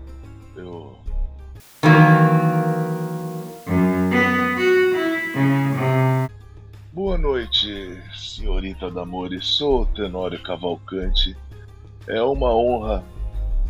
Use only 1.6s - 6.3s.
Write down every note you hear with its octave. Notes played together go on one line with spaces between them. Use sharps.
D#3 E3 F#3 A#3
F#2
B3
F#4
E4
C#3
C3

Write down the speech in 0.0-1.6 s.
Eu.